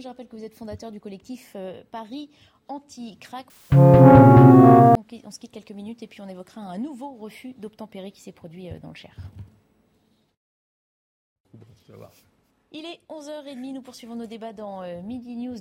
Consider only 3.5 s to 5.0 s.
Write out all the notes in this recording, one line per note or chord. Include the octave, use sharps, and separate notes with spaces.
C#3 F3
C3
C#4
A#2
F#4
C3
A#3